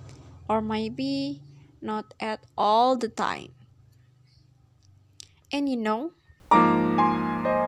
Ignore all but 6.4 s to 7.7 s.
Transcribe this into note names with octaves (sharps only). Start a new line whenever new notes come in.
G#2 F3 A#3 A#5 D6
G#5 C6
C5 D#5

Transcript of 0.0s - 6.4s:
or maybe not at all the time. And you know,